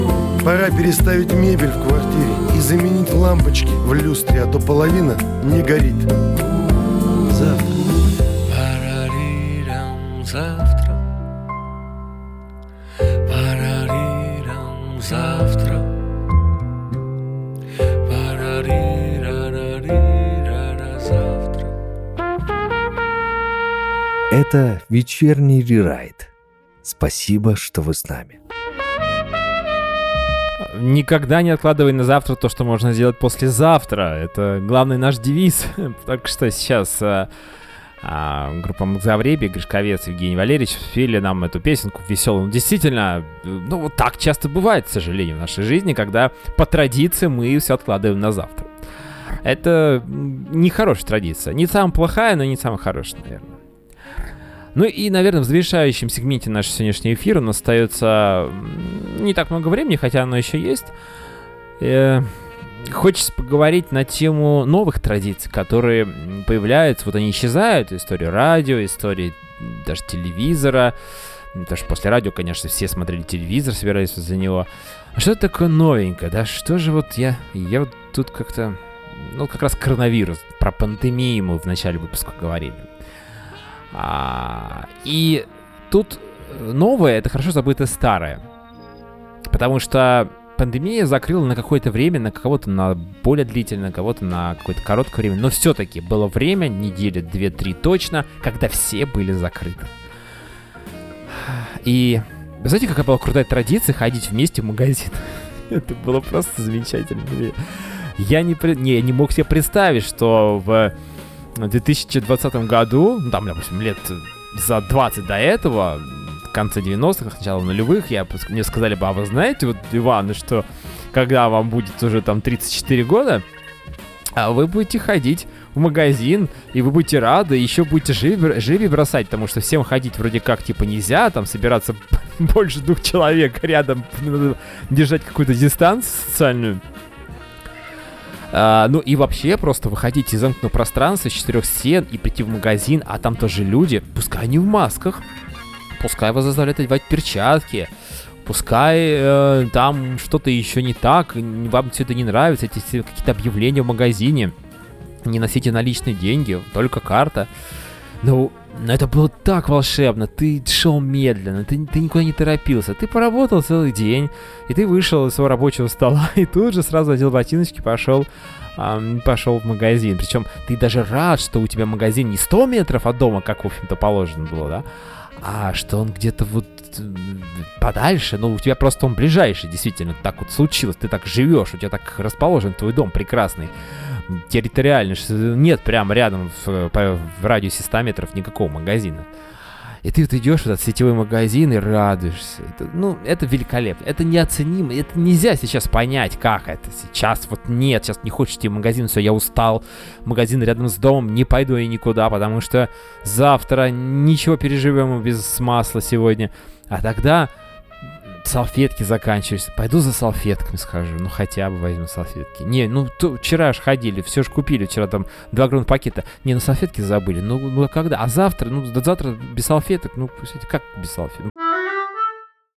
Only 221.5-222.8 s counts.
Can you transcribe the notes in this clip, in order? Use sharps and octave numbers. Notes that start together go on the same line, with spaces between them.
E4
F#4
G4
A4